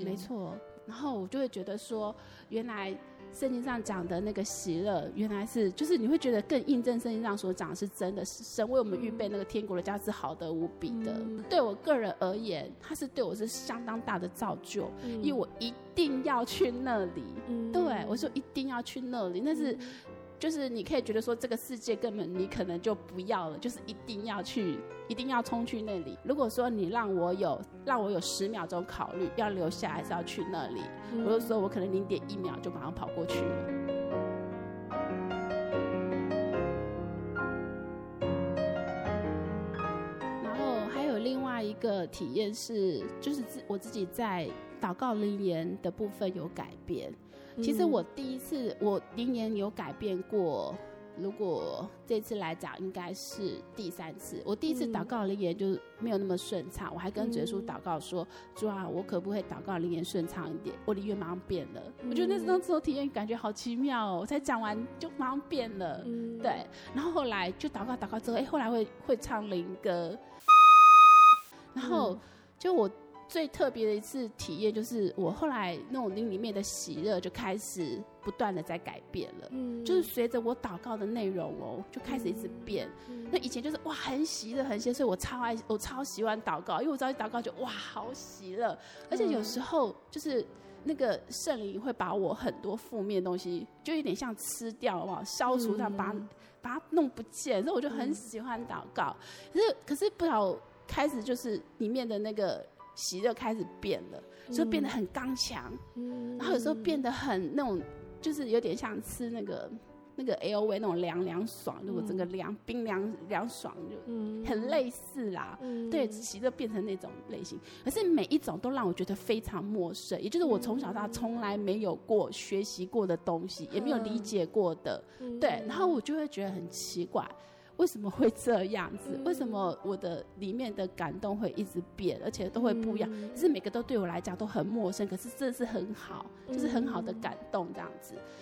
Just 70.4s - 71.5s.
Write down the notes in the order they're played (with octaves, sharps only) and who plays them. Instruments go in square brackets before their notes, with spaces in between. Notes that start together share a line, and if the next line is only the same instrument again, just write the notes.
[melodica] D#6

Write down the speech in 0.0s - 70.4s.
对，没错。然后我就会觉得说，原来。圣经上讲的那个喜乐，原来是就是你会觉得更印证圣经上所讲的是真的，是神为我们预备那个天国的家是好的无比的。嗯、对我个人而言，它是对我是相当大的造就，嗯、因为我一定要去那里。嗯、对我说一定要去那里，那是。就是你可以觉得说这个世界根本你可能就不要了，就是一定要去，一定要冲去那里。如果说你让我有让我有十秒钟考虑要留下还是要去那里，我就说我可能零点一秒就马上跑过去了。一个体验是，就是自我自己在祷告灵言的部分有改变。其实我第一次我灵言有改变过，如果这次来讲应该是第三次。我第一次祷告灵言就是没有那么顺畅，我还跟主耶稣祷告说：“主啊，我可不可以祷告灵言顺畅一点？”我灵言马上变了，我觉得那时候自我体验感觉好奇妙哦！我才讲完就马上变了，对。然后后来就祷告祷告之后，哎，后来会会唱灵歌，